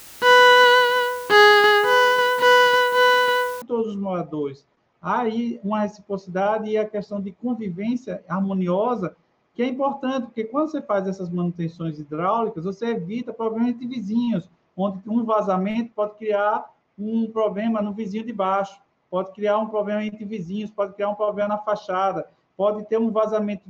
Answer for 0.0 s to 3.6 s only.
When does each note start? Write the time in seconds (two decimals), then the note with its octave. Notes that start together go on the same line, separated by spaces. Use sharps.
0.24 B4
1.31 G#4
1.86 B4
2.40 B4
2.94 B4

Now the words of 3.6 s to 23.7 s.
todos os moradores. Há aí uma reciprocidade e a questão de convivência harmoniosa, que é importante, porque quando você faz essas manutenções hidráulicas, você evita problemas de vizinhos, onde um vazamento pode criar um problema no vizinho de baixo, pode criar um problema entre vizinhos, pode criar um problema na fachada pode ter um vazamento